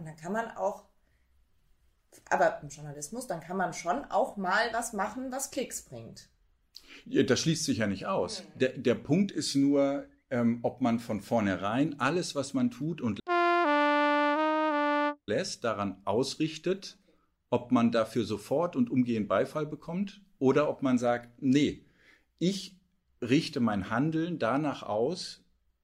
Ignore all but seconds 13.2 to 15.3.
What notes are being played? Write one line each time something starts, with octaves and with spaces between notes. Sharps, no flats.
F4
D4
D#4
D4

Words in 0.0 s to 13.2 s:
Und dann kann man auch aber im Journalismus, dann kann man schon auch mal was machen, was Klicks bringt. Das schließt sich ja nicht aus. Der, der Punkt ist nur, ähm, ob man von vornherein alles, was man tut und